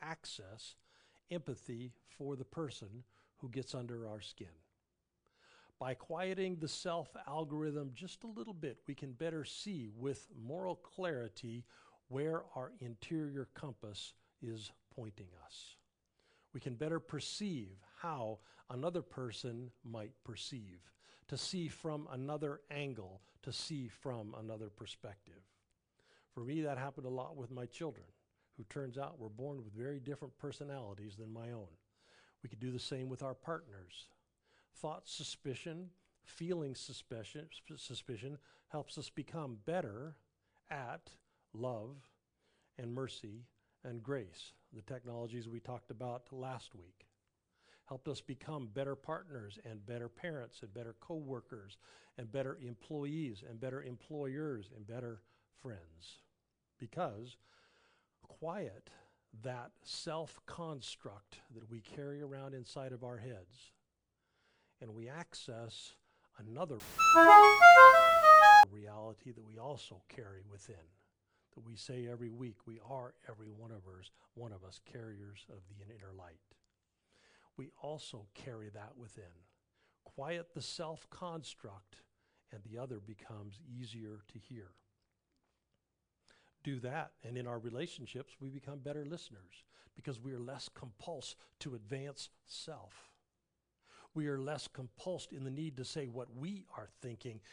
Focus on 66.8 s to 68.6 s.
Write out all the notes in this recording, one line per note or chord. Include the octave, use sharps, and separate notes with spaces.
E6
E4
G#4
C#6
F5
C5
E5
D#5
G#5